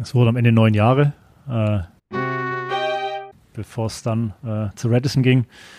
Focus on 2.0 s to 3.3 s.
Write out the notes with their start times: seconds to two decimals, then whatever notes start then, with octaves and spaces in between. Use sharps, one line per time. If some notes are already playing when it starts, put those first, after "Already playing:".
2.12 C3 F#4
2.69 G4 D#5 G5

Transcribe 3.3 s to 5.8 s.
bevor es dann äh, zu Redison ging